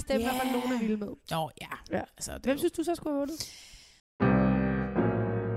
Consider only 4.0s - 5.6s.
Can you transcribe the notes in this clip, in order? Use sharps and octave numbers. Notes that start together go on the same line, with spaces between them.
C2 C3 D#3 G3 B3
A#1 A2 F#3 A#3 C#4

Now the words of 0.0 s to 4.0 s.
stemme, yeah. hvert fald nogen er vilde med. Nå, ja. ja. Altså, det Hvem synes du så skulle have vundet?